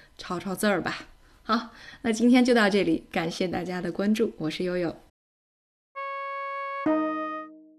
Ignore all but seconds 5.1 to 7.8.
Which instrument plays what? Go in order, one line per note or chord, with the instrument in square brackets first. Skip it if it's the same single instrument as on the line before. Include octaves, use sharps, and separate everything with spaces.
[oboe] C#5
[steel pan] D#4 [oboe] D#5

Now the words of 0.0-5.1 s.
抄抄字儿吧。好，那今天就到这里，感谢大家的关注，我是悠悠。